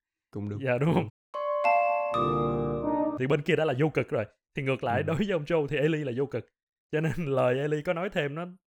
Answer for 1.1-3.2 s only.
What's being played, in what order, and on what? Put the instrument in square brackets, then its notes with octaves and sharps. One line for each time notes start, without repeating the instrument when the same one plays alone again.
[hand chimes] D5 C6 C#6
[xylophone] F5 A5
[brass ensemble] C2 A#2 D3 [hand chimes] D6 [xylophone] D#6
[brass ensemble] D4 D#4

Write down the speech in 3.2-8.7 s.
Thì bên kia đã là vô cực rồi. Thì ngược lại Ừ. đối với ông Joe thì Ellie là vô cực. Cho nên lời Ellie có nói thêm nó